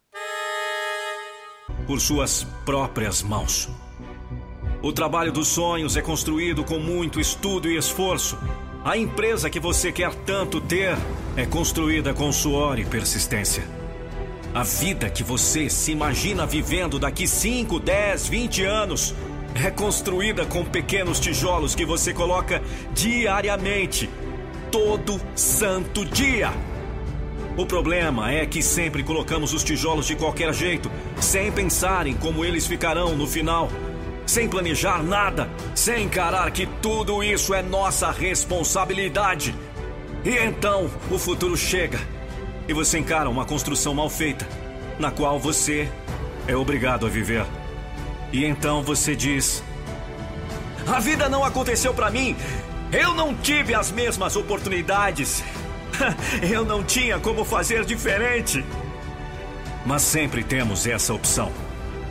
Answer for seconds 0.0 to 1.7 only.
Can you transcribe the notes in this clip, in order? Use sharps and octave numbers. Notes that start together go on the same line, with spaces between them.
G#4 A4 D#5